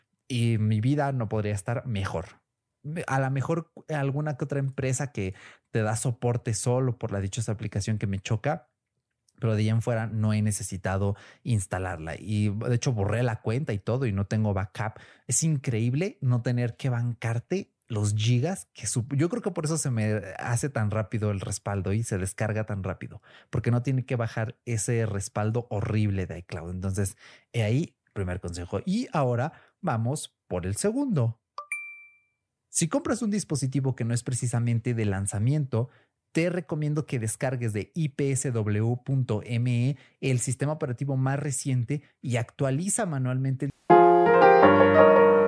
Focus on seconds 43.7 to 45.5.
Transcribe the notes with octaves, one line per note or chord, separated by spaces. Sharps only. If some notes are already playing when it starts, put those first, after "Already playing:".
F3 F4 G#4
F3 A#4
C5
G4 A#4
G2 A#4 C#5
A#4 C#5
D#5
G2 A#4 C#5
D#5
A#4 C#5